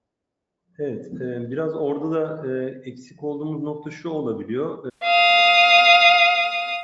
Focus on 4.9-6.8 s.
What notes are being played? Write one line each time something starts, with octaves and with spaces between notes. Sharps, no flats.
F5 D#6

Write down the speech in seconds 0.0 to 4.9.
Evet, e, biraz orada da e, eksik olduğumuz nokta şu olabiliyor.